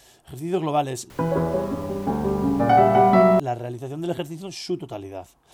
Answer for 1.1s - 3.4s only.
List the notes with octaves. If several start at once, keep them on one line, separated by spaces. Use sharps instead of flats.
E3 B4
C#5
E2 B4
G3 C#5
G2
G3
D2
G3
C#3
A#2 D5
F#5
G3 E5
G3 F#5
F#3 E5